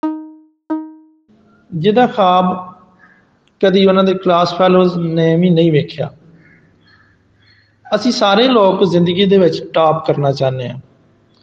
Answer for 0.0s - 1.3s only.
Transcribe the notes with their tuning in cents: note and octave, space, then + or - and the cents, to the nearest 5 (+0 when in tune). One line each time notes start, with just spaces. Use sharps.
D#4 +5
D#4 +15